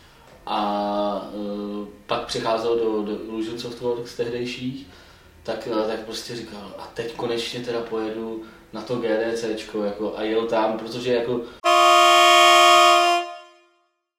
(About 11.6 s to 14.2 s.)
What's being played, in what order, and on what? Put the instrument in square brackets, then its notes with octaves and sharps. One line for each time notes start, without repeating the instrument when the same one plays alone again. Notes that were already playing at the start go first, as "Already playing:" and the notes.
[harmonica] F4 D#5 C#6